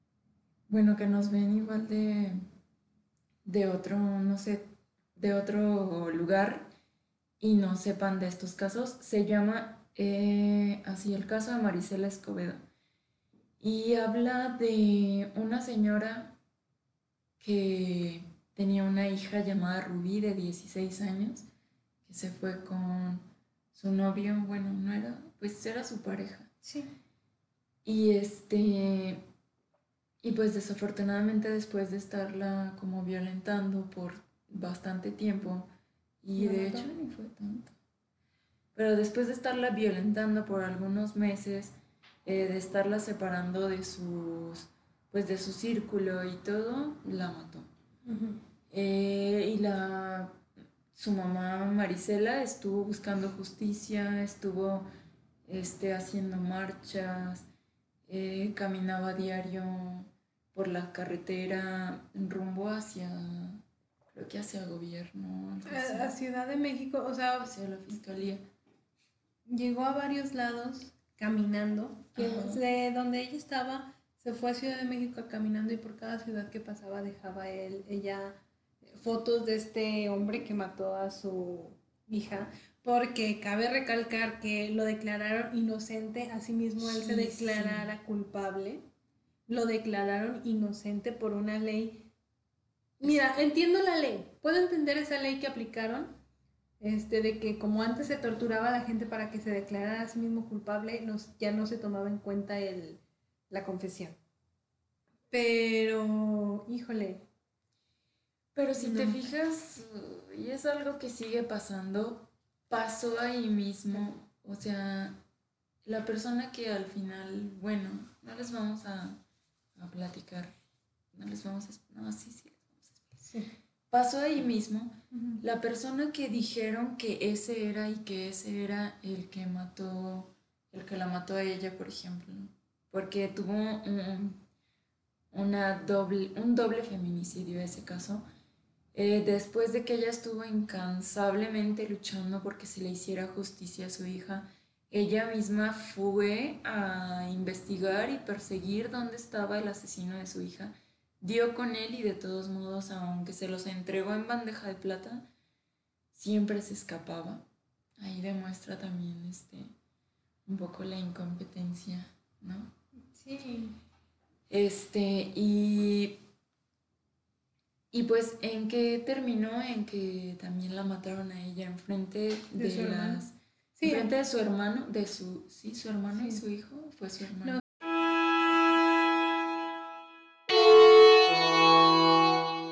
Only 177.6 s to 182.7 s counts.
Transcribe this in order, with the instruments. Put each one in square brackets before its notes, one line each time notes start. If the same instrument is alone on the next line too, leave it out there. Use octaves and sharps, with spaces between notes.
[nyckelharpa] E4 G#5
[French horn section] F4 A4 [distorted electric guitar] F#4
[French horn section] E3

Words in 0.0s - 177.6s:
bueno, que nos ven igual de, de otro, no sé, de otro lugar y no sepan de estos casos. Se llama eh, así el caso de Marisela Escobedo. Y habla de una señora que tenía una hija llamada Rubí de 16 años, que se fue con su novio, bueno, no era, pues era su pareja. Sí. Y este, y pues desafortunadamente después de estarla como violentando por bastante tiempo, y de hecho ni fue tanto, pero después de estarla violentando por algunos meses, eh, de estarla separando de sus, pues de su círculo y todo, la mató. Eh, y la, su mamá Marisela estuvo buscando justicia, estuvo este, haciendo marchas, eh, caminaba diario por la carretera rumbo hacia, creo que hacia el gobierno. A, Ciudad de México, o sea, hacia la fiscalía. Llegó a varios lados caminando, que de donde ella estaba, se fue a Ciudad de México caminando y por cada ciudad que pasaba dejaba él, ella fotos de este hombre que mató a su hija, porque cabe recalcar que lo declararon inocente, asimismo él se declarara culpable, lo declararon inocente por una ley. Mira, entiendo la ley, puedo entender esa ley que aplicaron, este, de que como antes se torturaba a la gente para que se declarara a sí mismo culpable, ya no se tomaba en cuenta el, la confesión. Pero, híjole, pero si te fijas, y es algo que sigue pasando, pasó ahí mismo. O sea, la persona que al final, bueno, no les vamos a, platicar, no les vamos a... No, sí, sí, les vamos a explicar. Pasó ahí mismo. La persona que dijeron que ese era y que ese era el que mató, el que la mató a ella, por ejemplo. Porque tuvo un, una doble, un doble feminicidio ese caso eh, después de que ella estuvo incansablemente luchando porque se le hiciera justicia a su hija, ella misma fue a investigar y perseguir dónde estaba el asesino de su hija. Dio con él y de todos modos, aunque se los entregó en bandeja de plata, siempre se escapaba. Ahí demuestra también este un poco la incompetencia, ¿no? Sí. Este, y y pues, ¿en qué terminó? En que también la mataron a ella enfrente de, de las... Sí, enfrente de su hermano, de su... Sí, su hermano y su hijo, fue su hermano.